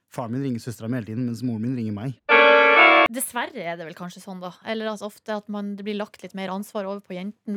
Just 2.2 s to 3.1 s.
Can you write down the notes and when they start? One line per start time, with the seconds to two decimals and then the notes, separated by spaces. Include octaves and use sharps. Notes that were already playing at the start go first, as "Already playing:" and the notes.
2.29 A3 A#3 C#4 D4 D5
2.76 A2 E4 F#4 D5 F5